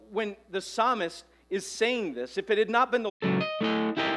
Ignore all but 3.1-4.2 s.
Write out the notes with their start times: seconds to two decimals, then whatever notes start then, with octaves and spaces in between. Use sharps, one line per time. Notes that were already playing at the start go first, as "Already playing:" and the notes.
3.22 C#2 F#3 A4
3.41 D#5
3.61 A3 E4 D#5
3.97 E4 G4 A4 A#4 D#5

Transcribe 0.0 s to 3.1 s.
when the psalmist is saying this, if it had not been the